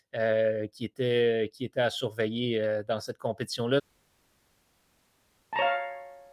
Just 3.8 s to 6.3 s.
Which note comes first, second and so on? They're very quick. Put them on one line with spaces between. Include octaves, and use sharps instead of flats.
A5 A#5 C#5 F5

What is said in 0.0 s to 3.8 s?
qui, était, qui était à surveiller dans cette compétition-là.